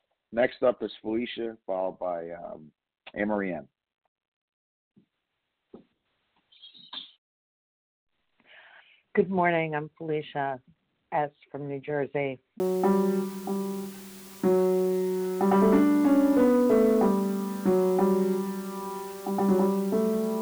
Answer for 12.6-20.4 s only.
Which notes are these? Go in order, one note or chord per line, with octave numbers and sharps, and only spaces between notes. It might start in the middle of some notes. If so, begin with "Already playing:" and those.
Already playing: F#3
G3
G3
F#3
G3
G3
A3
D4
C#4
B3
A3
G3
F#3
G3
G3
G3
F#3
G3
A3